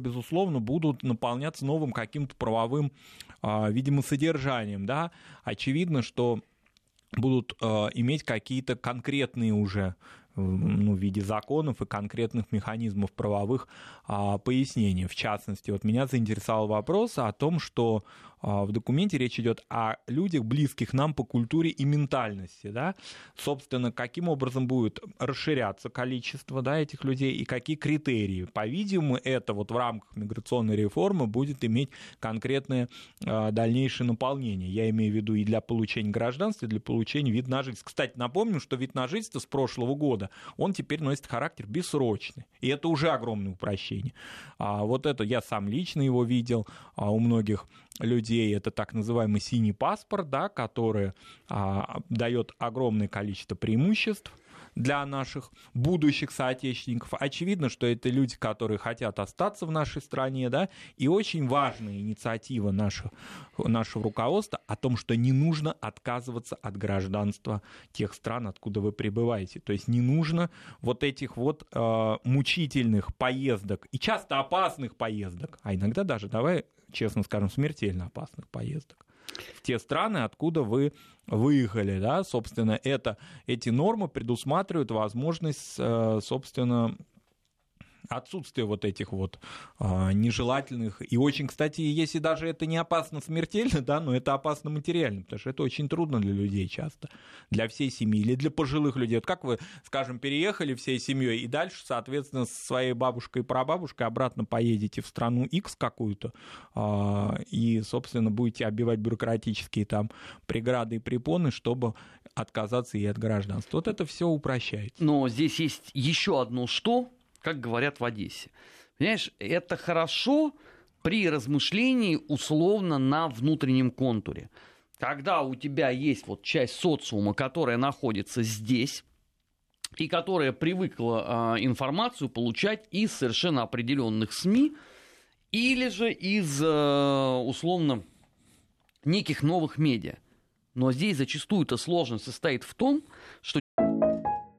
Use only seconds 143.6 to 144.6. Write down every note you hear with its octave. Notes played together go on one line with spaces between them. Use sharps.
E3 A3 C#4 E5
D#5
G#5